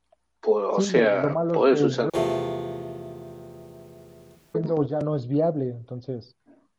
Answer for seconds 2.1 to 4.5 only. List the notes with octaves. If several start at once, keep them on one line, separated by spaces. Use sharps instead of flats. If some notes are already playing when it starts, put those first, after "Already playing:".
E2 C3 F3 A3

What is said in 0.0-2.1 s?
por- o Sí, sea, lo malo podés es que usar.